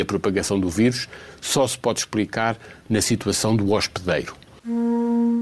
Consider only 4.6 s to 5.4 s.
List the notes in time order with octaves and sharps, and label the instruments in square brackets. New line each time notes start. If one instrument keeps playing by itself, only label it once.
[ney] A#3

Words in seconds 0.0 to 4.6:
propagação do vírus só se pode explicar na situação do hospedeiro.